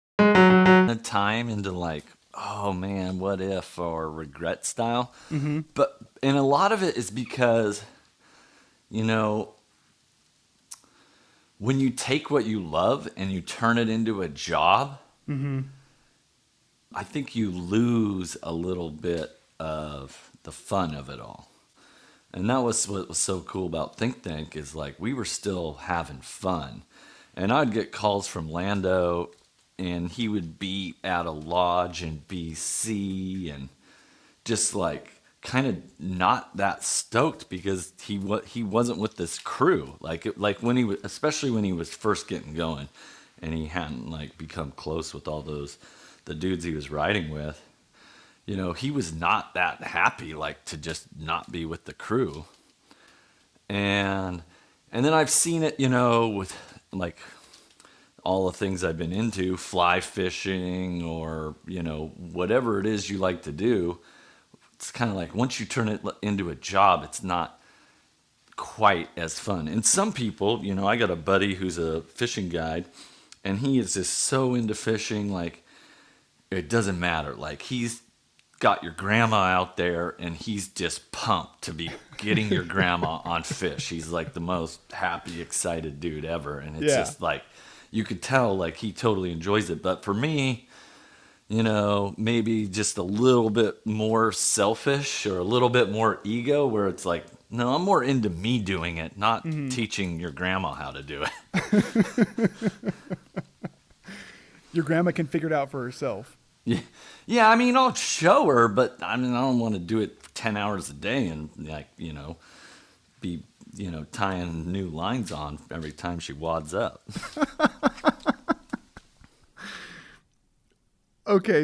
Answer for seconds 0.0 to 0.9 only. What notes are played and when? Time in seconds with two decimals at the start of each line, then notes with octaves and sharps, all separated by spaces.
0.19 G#3
0.35 F#3
0.50 F#3
0.66 F#3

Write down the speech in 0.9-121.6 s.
of time into like, oh man, what if or regret style. Mm-hmm. But and a lot of it is because, you know, when you take what you love and you turn it into a job, I think you lose a little bit of the fun of it all. And that was what was so cool about Think Tank is like we were still having fun. And I'd get calls from Lando and he would be at a lodge in BC and just like kind of not that stoked because he wa- he wasn't with this crew like it, like when he was especially when he was first getting going and he hadn't like become close with all those the dudes he was riding with you know he was not that happy like to just not be with the crew and and then I've seen it you know with like all the things I've been into, fly fishing or, you know, whatever it is you like to do, it's kind of like once you turn it into a job, it's not quite as fun. And some people, you know, I got a buddy who's a fishing guide and he is just so into fishing like it doesn't matter. Like he's got your grandma out there and he's just pumped to be getting your grandma on fish. He's like the most happy, excited dude ever and it's Yeah. just like you could tell like he totally enjoys it. But for me, you know, maybe just a little bit more selfish or a little bit more ego where it's like, no, I'm more into me doing it, not mm-hmm. teaching your grandma how to do it. Your grandma can figure it out for herself. Yeah. I mean, I'll show her, but I mean, I don't want to do it ten hours a day and like you know, be you know tying new lines on every time she wads up. Okay,